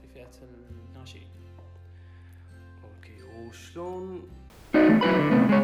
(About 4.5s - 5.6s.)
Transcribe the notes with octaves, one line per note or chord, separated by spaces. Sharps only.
D#4 F#4 D5 D#5
E2 A3
F#3 E4 B4 B5
D3
C3 A3 B3
G#3 C#5